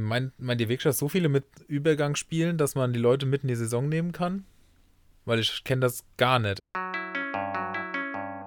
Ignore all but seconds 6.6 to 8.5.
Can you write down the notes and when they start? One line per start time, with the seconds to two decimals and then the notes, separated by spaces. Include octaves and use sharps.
6.75 F#3
6.94 E4
7.15 C#4
7.34 G2
7.55 F#3
7.74 E4
7.94 C#4
8.14 G2